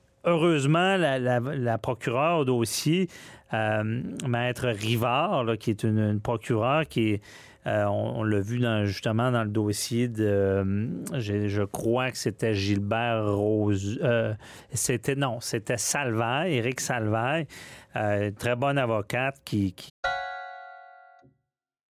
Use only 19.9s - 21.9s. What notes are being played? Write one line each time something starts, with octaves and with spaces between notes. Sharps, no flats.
C#5 F5 F#5 G#5 B5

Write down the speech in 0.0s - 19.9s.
heureusement, la, procureure au dossier, euh, Maître Rivard, qui est une, une procureure qui est euh, on, l'a vu justement dans le dossier de, euh, je, crois que c'était Gilbert Rose. Euh, c'était non, c'était Salvaille, Éric Salvaille, très bonne avocate qui,